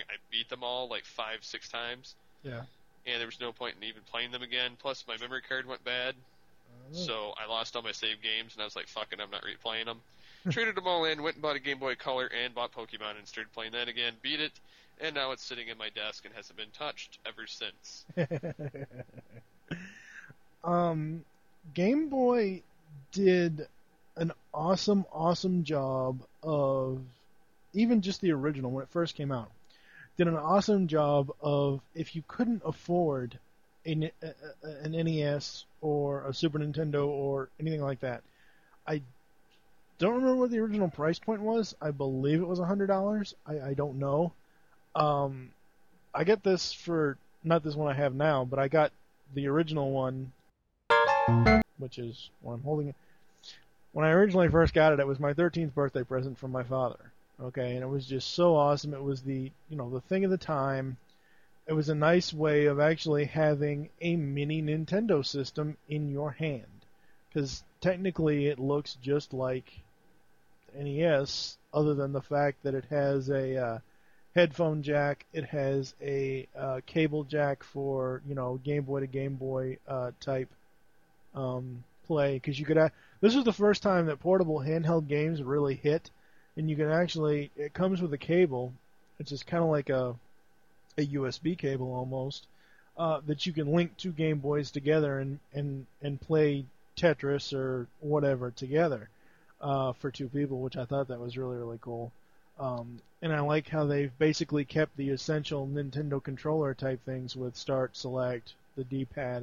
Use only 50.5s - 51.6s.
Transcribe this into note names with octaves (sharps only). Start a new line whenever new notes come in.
A#4 D5 C6 G#6
C#5 G#5 A5
A#2
C2 A3 E5 F#5 C7